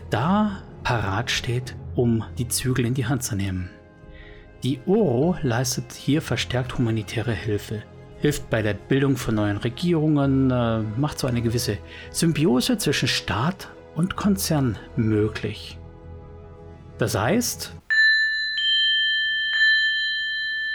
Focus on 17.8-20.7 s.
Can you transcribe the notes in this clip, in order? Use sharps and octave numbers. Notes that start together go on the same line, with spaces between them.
A6
G7
A6